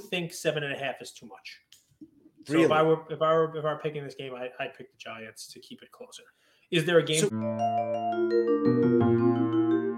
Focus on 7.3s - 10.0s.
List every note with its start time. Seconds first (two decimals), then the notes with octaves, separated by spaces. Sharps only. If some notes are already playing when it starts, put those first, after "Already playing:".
Already playing: A2
7.42 D5
7.59 F5
7.78 D5
7.94 F5
8.12 F4
8.31 A#4
8.47 D4
8.65 B2 A#4
8.83 B2 F4
9.00 A#2 F4
9.18 C4
9.36 E4
9.53 E4
9.71 G4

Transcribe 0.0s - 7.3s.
think seven and a half is too much. So really? if I were if I were if I were picking this game, I, would pick the Giants to keep it closer. Is there a game so,